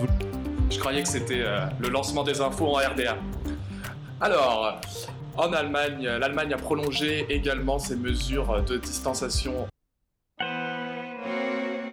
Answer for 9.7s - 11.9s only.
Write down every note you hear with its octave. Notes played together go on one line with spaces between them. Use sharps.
E3 B3 B4 C5 F#5
A#3 C4 F#4 C#5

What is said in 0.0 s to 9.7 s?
vous... Je croyais que c'était euh, le lancement des infos en RDA. Alors, en Allemagne, l'Allemagne a prolongé également ses mesures de distanciation